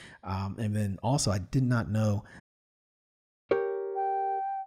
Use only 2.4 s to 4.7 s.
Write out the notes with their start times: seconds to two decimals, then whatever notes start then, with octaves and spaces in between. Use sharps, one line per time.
3.51 G4 A#4 C#5
3.95 G5